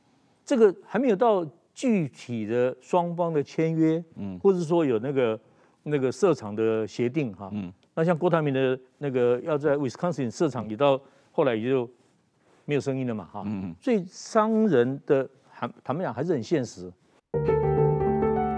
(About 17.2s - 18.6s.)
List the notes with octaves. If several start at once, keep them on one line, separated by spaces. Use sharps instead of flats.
D2 A#4
D2 A4
D2 G4
D2 A4
D2
G4
A3
A3 A4
F#5